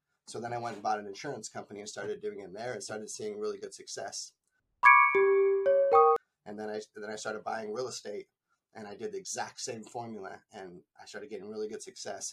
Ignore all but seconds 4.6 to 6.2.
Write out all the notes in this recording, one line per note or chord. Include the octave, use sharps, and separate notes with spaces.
B5 C#6 D6 G#6 C#7 D7
G4
C#5
A#4 G5 C#6 D#6